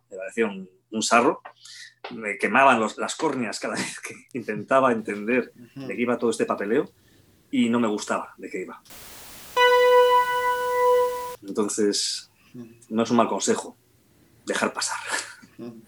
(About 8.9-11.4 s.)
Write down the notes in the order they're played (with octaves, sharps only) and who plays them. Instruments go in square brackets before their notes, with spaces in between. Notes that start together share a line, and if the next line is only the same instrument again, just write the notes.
[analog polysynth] B4 B5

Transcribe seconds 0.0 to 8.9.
me parecía un, sarro. me quemaban las córneas cada vez que intentaba entender de qué iba todo este papeleo y no me gustaba de qué iba.